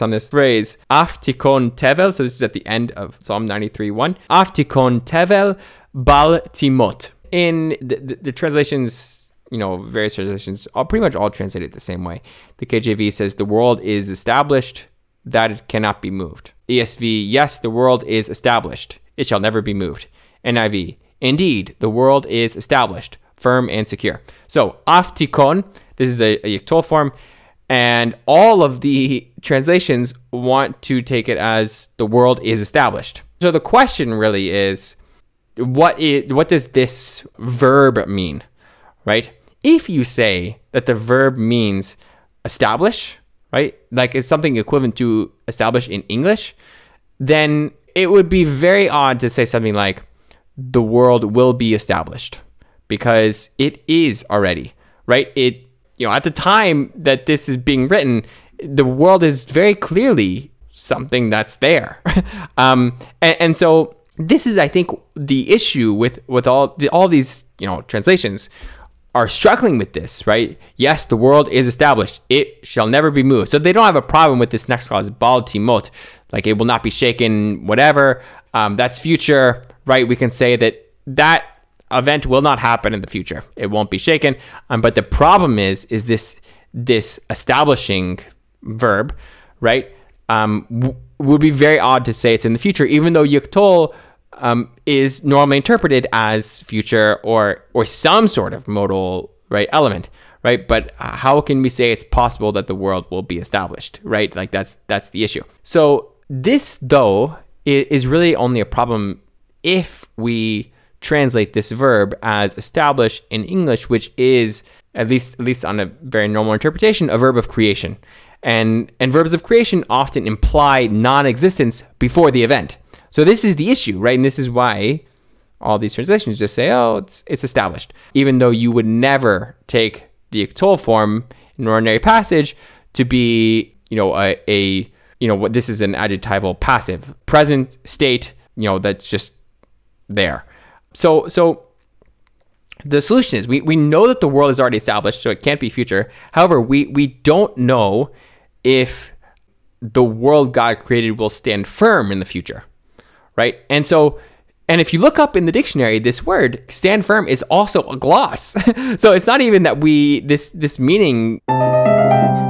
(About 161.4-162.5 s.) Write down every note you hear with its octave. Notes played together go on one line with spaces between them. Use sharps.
C3 A5
D#5
C3
D#5
G#3 E5
F5
C3
G5
G3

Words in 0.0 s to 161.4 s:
on this phrase, aftikon tevel. So this is at the end of Psalm 93 1. Aftikon tevel bal timot. In the, the, the translations, you know, various translations, all pretty much all translate it the same way. The KJV says the world is established, that it cannot be moved. ESV, yes, the world is established, it shall never be moved. NIV, Indeed, the world is established, firm and secure. So, aftikon, this is a, a form, and all of the translations want to take it as the world is established. So the question really is, what is what does this verb mean, right? If you say that the verb means establish, right, like it's something equivalent to establish in English, then it would be very odd to say something like the world will be established because it is already, right? It, you know, at the time that this is being written, the world is very clearly something that's there. um, and, and, so this is, I think, the issue with, with all, the, all these, you know, translations are struggling with this, right? Yes, the world is established. It shall never be moved. So they don't have a problem with this next clause, bal timot, like it will not be shaken, whatever. Um, that's future right, we can say that that event will not happen in the future. It won't be shaken. Um, but the problem is, is this this establishing verb, right? Um, w- would be very odd to say it's in the future, even though yiktol um, is normally interpreted as future or or some sort of modal right element, right? But how can we say it's possible that the world will be established, right? Like that's that's the issue. So this though is really only a problem if we translate this verb as established in English, which is at least at least on a very normal interpretation, a verb of creation. And and verbs of creation often imply non-existence before the event. So this is the issue, right? And this is why all these translations just say, "Oh, it's it's established," even though you would never take the yiktol form in an ordinary passage to be, you know, a, a you know what this is an adjectival passive present state, you know, that's just there. So so the solution is we, we know that the world is already established, so it can't be future. However, we, we don't know if the world God created will stand firm in the future. Right? And so and if you look up in the dictionary, this word stand firm is also a gloss. so it's not even that we this this meaning